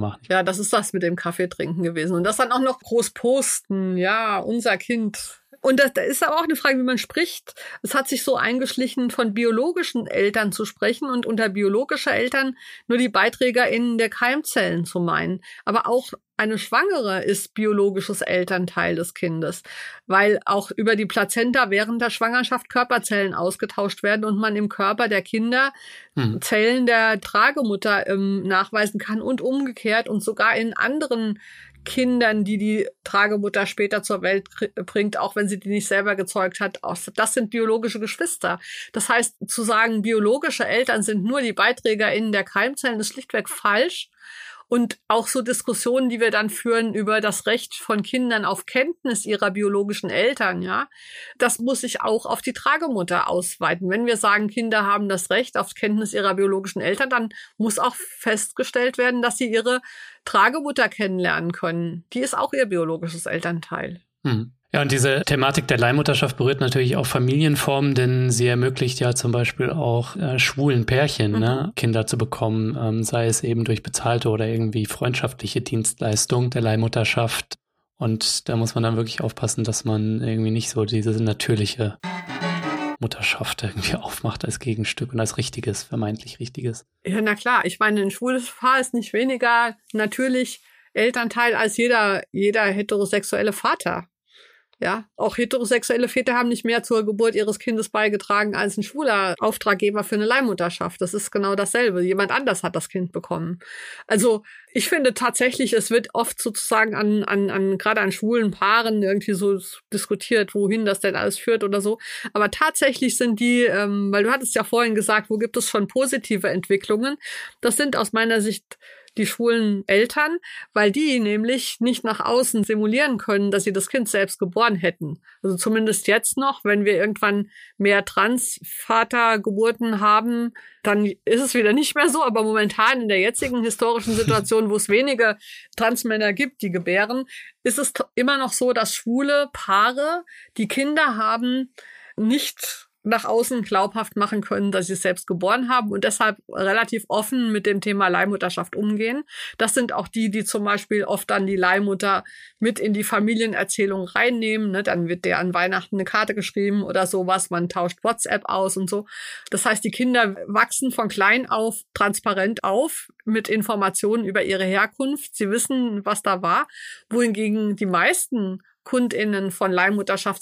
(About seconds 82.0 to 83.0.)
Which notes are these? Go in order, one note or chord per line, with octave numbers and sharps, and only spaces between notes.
F3
G#2 B2
E3 G#3 C#5
A2 D3 D#4
D4 F#4